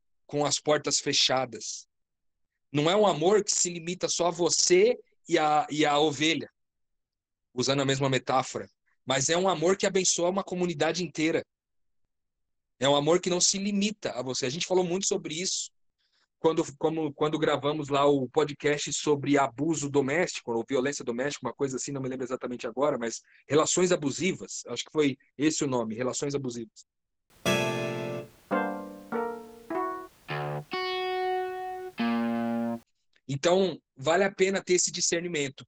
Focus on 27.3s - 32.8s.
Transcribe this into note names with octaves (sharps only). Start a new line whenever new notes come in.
A#1 C3 A3 D5 E5 G#5
G3 A#3 B3 D4 C5 F5
A#3 A4 A#4
E4 F#4
D2
F#4
A#2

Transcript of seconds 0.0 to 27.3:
com as portas fechadas. Não é um amor que se limita só a você e a, e a ovelha, usando a mesma metáfora, mas é um amor que abençoa uma comunidade inteira. É um amor que não se limita a você. A gente falou muito sobre isso quando, como, quando gravamos lá o podcast sobre abuso doméstico, ou violência doméstica, uma coisa assim, não me lembro exatamente agora, mas relações abusivas, acho que foi esse o nome, relações abusivas.